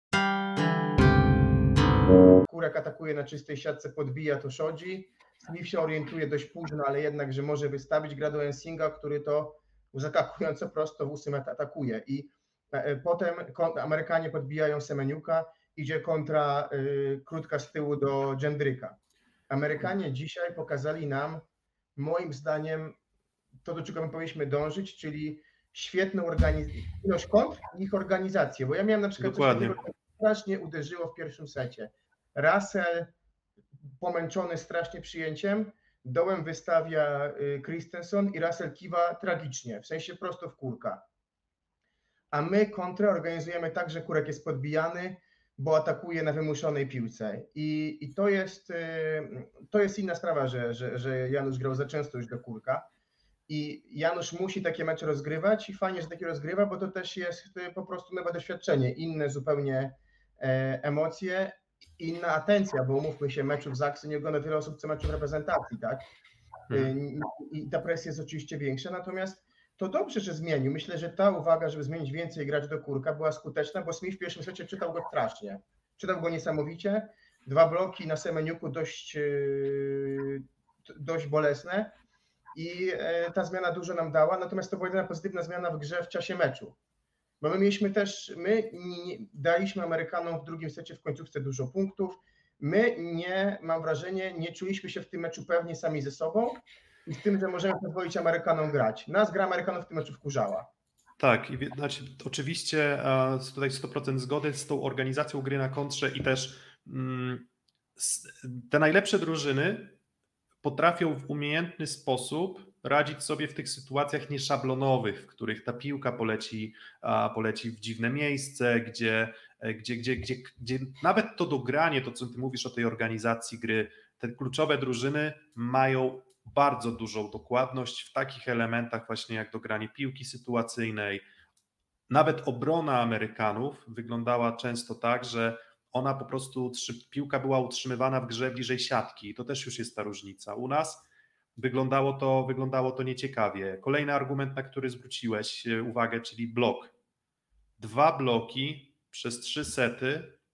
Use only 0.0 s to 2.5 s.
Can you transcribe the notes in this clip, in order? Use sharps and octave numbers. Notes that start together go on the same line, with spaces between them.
G3 G4 F5
D3 E3
G1 C#2 C3 F4 G4
G#2 B2 D3
F#2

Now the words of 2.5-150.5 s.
Kurek atakuje na czystej siatce, podbija to Szodzi. Smith się orientuje dość późno, ale jednak, że może wystawić gra do Ensinga, który to zaskakująco prosto w ósmy atakuje. I e, potem Amerykanie podbijają Semeniuka idzie kontra y, krótka z tyłu do Gendryka. Amerykanie dzisiaj pokazali nam, moim zdaniem, to do czego my powinniśmy dążyć, czyli świetną organizację, ilość kont i ich organizację, bo ja miałem na przykład Dokładnie. coś takiego, strasznie uderzyło w pierwszym secie. Russell pomęczony strasznie przyjęciem, dołem wystawia y, Christensen i Russell kiwa tragicznie, w sensie prosto w kurka. A my kontrę organizujemy tak, że kurek jest podbijany, bo atakuje na wymuszonej piłce. I, i to, jest, y, to jest inna sprawa, że, że, że Janusz grał za często już do kurka. I Janusz musi takie mecze rozgrywać i fajnie, że takie rozgrywa, bo to też jest y, po prostu nowe doświadczenie, inne zupełnie e, emocje, inna atencja, bo umówmy się, meczów z nie ogląda wiele osób co meczów reprezentacji, tak? Hmm. I ta presja jest oczywiście większa, natomiast to dobrze, że zmienił. Myślę, że ta uwaga, żeby zmienić więcej grać do kurka była skuteczna, bo Smith w pierwszym secie czytał go strasznie. Czytał go niesamowicie. Dwa bloki na Semeniuku dość, e, dość bolesne i e, ta zmiana dużo nam dała, natomiast to była jedna pozytywna zmiana w grze w czasie meczu. Bo my mieliśmy też, my nie, daliśmy Amerykanom w drugim secie w końcówce dużo punktów. My nie, mam wrażenie, nie czuliśmy się w tym meczu pewnie sami ze sobą i z tym, że możemy pozwolić Amerykanom grać. Nas gra Amerykanów w tym meczu wkurzała. Tak, i znaczy, oczywiście tutaj 100% zgody z tą organizacją gry na kontrze i też mm, te najlepsze drużyny potrafią w umiejętny sposób radzić sobie w tych sytuacjach nieszablonowych, w których ta piłka poleci, poleci w dziwne miejsce, gdzie, gdzie, gdzie, gdzie, gdzie nawet to dogranie, to co ty mówisz o tej organizacji gry, te kluczowe drużyny mają bardzo dużą dokładność w takich elementach właśnie jak dogranie piłki sytuacyjnej. Nawet obrona Amerykanów wyglądała często tak, że ona po prostu, piłka była utrzymywana w grze bliżej siatki. To też już jest ta różnica. U nas wyglądało to, wyglądało to nieciekawie. Kolejny argument, na który zwróciłeś e, uwagę, czyli blok. Dwa bloki przez trzy sety